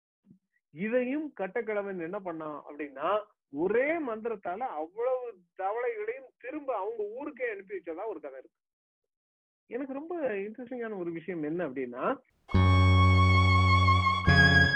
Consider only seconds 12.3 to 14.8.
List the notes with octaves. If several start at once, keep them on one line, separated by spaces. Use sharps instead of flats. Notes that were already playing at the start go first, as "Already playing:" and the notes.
F#2 C#6
F2 C#3 G#6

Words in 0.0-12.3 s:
இதையும் கட்டக்கிழவன் என்ன பண்ணான் அப்படின்னா ஒரே மந்திரத்தால அவ்வளவு தவளைகளையும் திரும்ப அவங்க ஊருக்கே அனுப்பி வச்சதா ஒரு கதை இருக்கு. எனக்கு ரொம்ப இன்ட்ரெஸ்டிங்கான ஒரு விஷயம் என்ன அப்படின்னா